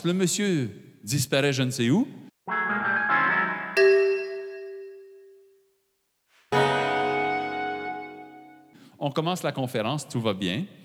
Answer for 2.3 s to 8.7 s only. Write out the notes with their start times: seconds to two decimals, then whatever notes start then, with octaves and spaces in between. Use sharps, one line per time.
2.47 F#3 A3 G#4
2.68 B1 G#3 A#3
2.80 A2 G3
2.96 G#5
3.09 D#3 C4 C#4 E4 F4
3.28 F#3 G#3 C#4 D#4 E4
3.77 G4 E5 G#6 A#6
6.52 F#2 C#3 G#3 B3 D#4 G#4 F#5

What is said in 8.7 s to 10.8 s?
On commence la conférence, tout va bien.